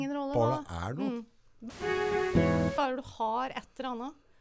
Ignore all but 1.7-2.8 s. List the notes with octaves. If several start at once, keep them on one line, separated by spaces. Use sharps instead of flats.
F#4 G#4
E2 G#2 E3 C#5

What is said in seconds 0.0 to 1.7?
rolle Bare det er noe. Mm.